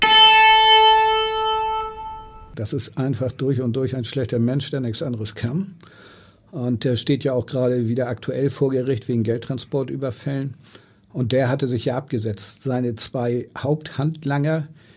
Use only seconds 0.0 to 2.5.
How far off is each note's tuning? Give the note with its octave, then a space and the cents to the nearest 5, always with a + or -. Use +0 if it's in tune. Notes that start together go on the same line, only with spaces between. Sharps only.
A4 -5